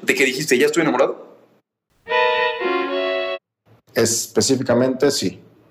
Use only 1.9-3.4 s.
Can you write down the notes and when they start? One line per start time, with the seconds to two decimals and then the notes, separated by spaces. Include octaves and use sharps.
2.07 A#4 B4 D#5 A5
2.58 C#4 F4 F#4
2.88 F#4 C#5 E5